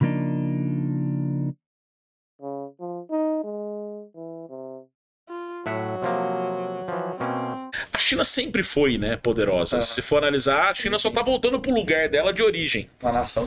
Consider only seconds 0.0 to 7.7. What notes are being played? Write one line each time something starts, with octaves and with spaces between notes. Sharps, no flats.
C#3 F3 A#3 D4 D#4
C#3
F3
D#4
G#3
E3
C3
F4
A2 F#3 E5 F#5
C3 F3 A#3
E3 F3
B2 A#3 C4 C#4